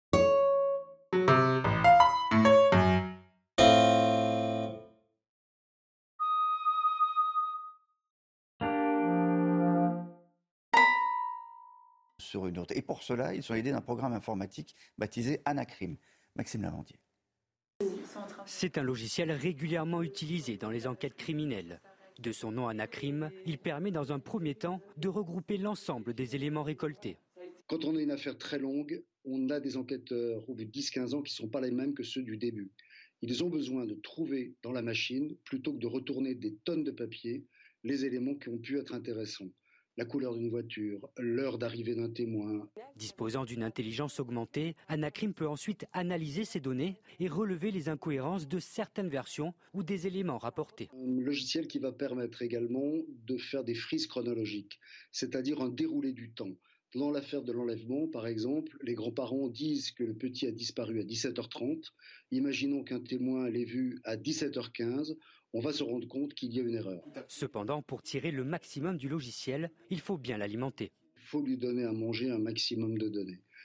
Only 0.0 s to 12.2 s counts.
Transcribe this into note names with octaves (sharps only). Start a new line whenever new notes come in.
C#5
F#3
C3
A1
F5
B5
A2
C#5
F#2
A2 C4 F4
D#6
A#3 D4 G4
F3
A#5 B5